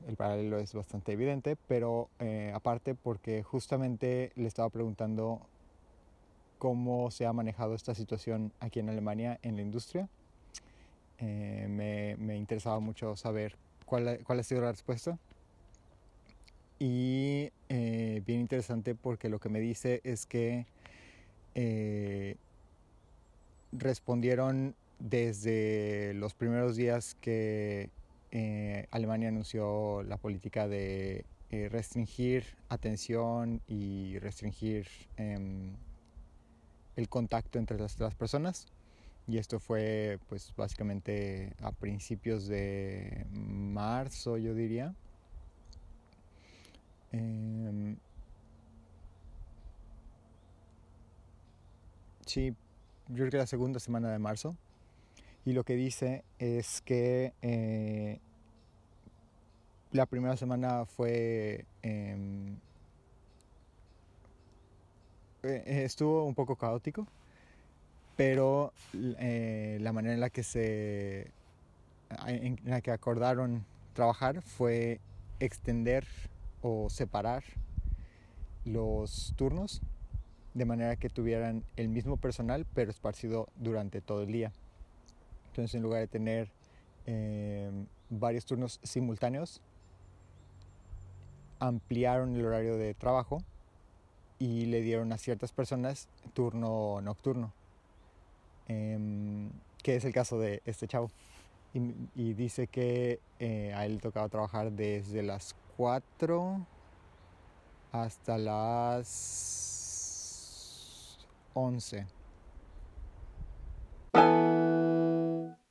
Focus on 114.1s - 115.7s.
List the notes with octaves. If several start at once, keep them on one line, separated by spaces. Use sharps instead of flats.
E3 B3 A4 G#5